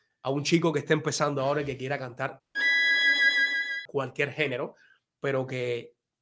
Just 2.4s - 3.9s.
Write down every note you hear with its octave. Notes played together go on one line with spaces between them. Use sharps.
G#6 B6